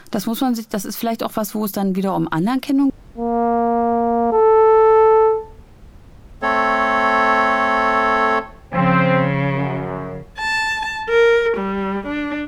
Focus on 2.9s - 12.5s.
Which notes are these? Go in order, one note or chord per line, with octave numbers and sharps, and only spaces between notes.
A#3
A4
A3 C4 A4 C#5
C#3 F3 C4
F#2
A5
A#4
G3
D4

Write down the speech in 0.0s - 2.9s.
Das muss man sich, das ist vielleicht auch was, wo es dann wieder um Anerkennung